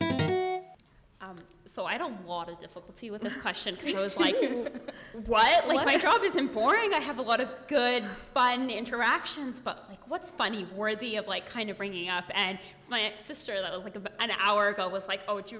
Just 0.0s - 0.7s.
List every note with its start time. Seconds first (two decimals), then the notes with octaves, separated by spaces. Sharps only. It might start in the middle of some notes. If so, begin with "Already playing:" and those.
0.01 E4
0.10 C4
0.19 D#3
0.28 F#4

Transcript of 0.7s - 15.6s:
Um, so I had a lot of difficulty with this question because I was like, what? Like my job isn't boring. I have a lot of good, fun interactions, but like, what's funny, worthy of like kind of bringing up? And it's my sister that was like an hour ago was like, oh, do you